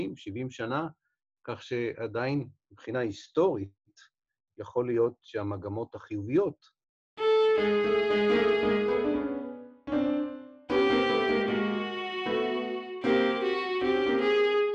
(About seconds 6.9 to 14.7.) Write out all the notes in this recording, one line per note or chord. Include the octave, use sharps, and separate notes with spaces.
A4
G#3 G#4
A3
G#3
A#3
A3
G#3 A#3
A3 B3
D4
B3 C#4
C#4
C4 D4
B3 C#4 G4
A#3 C4
A3 B3
G#3 A#3
G#3 A#3 F#4
A3 B3
A#3 C4 G4
F#4
C4 G4
C#4
A#3 C4
G#4